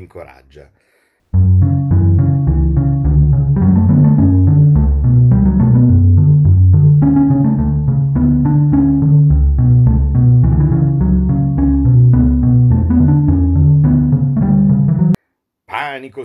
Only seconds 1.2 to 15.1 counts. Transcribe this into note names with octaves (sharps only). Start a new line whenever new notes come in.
F#2
C#3
F#2 E3
C#3
C#2 E3
C#3
C#2 D3
C#3
G3
F#2 F#3
A3
D3 B3
A3
F#2 C#4
D3
C#2 A3
B2
C#2 G3
F#3
B2 A3
B3
F#2
D3
F#2
D3
D2 C#4
C#4
C#3 C#4
A3
D2 A3
C#3
D2 B3
D3 D4
D2 C#4
D3
C#2
B2
C#2 A3
B2
C#2 E3
D3
E3
C#3
C#2 F#3
C#3
C#2 C#4
B2
C#2 B3
B2
E2 A3
B3
D3
D4
E2 C#4
D3
D2 B3
C#3
A3
D2 G3
C#3
E3
F#3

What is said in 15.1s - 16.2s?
Panico